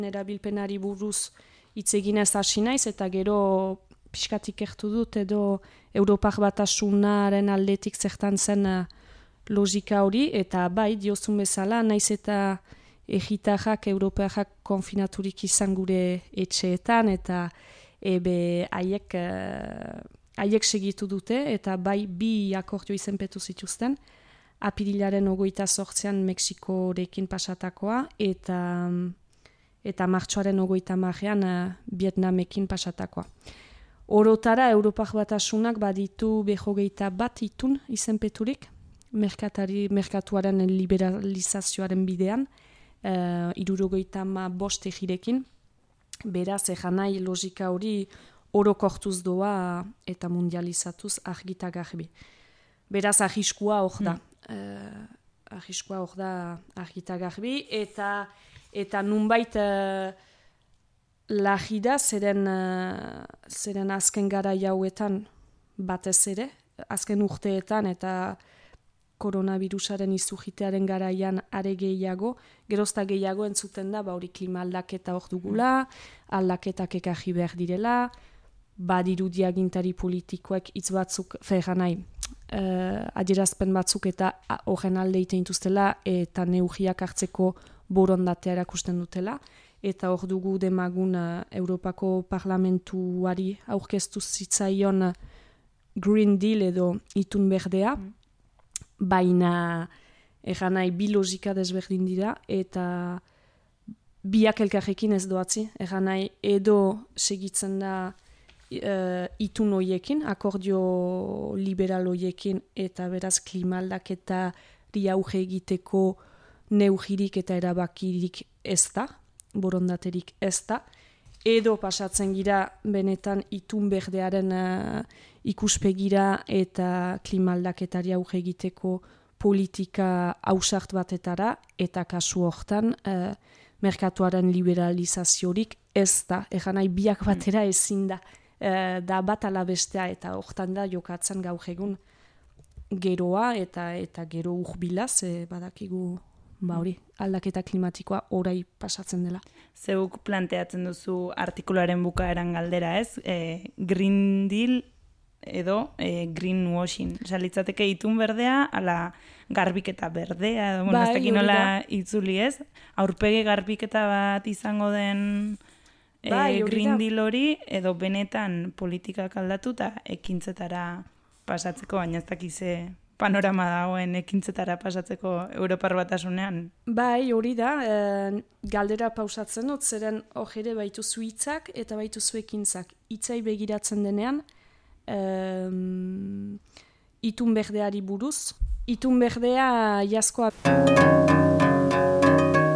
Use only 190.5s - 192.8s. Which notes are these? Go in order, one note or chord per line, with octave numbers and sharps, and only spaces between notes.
F2 C#3
D#5
F#2 D#3 C#5
F#2 D#3
F#2 C#3
F#2 C#3
F#2 D#3 C#5
D#5
D#3 C#5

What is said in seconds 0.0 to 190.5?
erabilpenari buruz hitz egin ez hasi naiz eta gero pixkatik ertu dut edo Europak batasunaren aldetik zertan zen uh, logika hori eta bai diozun bezala naiz eta egitajak Europak konfinaturik izan gure etxeetan eta ebe haiek uh, haiek segitu dute eta bai bi akordio izenpetu zituzten apirilaren ogoita sortzean Mexikorekin pasatakoa, eta eta martxoaren ogoita marrean uh, Vietnamekin pasatakoa. Orotara, Europak batasunak baditu behogeita bat itun izenpeturik, merkatari, merkatuaren liberalizazioaren bidean, uh, irurogeita ma bost egirekin, beraz, egan nahi logika hori orokortuz doa eta mundializatuz argita garbi. Beraz, ahiskua hor da. Mm uh, ahiskoa hor da argita garbi, eta, eta nunbait uh, lagida zeren, uh, zeren azken gara jauetan batez ere, azken urteetan eta koronavirusaren izugitearen garaian are gehiago, gerozta gehiago entzuten da, ba hori klima aldaketa hor dugula, aldaketak ekaji behar direla, badiru diagintari politikoek hitz batzuk fegan nahi, uh, adierazpen batzuk eta horren alde iten eta neugiak hartzeko borondatea erakusten dutela. Eta hor dugu demagun uh, Europako parlamentuari aurkeztu zitzaion Green Deal edo itun berdea, mm. baina egan nahi bi logika desberdin dira eta biak elkarrekin ez doatzi. Nahi edo segitzen da uh, itun hoiekin, akordio liberal hoiekin, eta beraz klimaldak eta riauge egiteko neugirik eta erabakirik ez da, borondaterik ez da, edo pasatzen gira benetan itun berdearen uh, ikuspegira eta klimaldaketari auge egiteko politika hausart batetara, eta kasu hortan uh, merkatuaren liberalizaziorik ez da, egan nahi biak batera ezin da. Eh, da bat bestea eta hortan da jokatzen gaur egun geroa eta eta gero urbilaz e, badakigu ba hori aldaketa klimatikoa orai pasatzen dela. Zeuk planteatzen duzu artikuluaren bukaeran galdera, ez? E, green Deal edo e, greenwashing. Osa, litzateke itun berdea, ala garbiketa berdea, edo, bueno, bai, nola itzuli, ez? Aurpegi garbiketa bat izango den bai, e, Green Deal hori edo benetan politikak aldatu eta ekintzetara pasatzeko, baina ez dakize panorama dagoen ekintzetara pasatzeko Europar batasunean. Bai, hori da, e, galdera pausatzen dut, zeren hori baitu zuitzak eta baitu zuekintzak. Itzai begiratzen denean, e, itun berdeari buruz. Itun berdea jaskoa